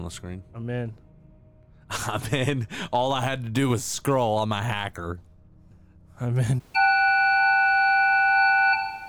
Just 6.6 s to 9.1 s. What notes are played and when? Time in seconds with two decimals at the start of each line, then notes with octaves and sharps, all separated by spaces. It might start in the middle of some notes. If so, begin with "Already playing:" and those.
6.75 G5 A5 F#6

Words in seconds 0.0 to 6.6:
the screen. I'm in. I mean, all I had to do was scroll on my hacker. I'm in,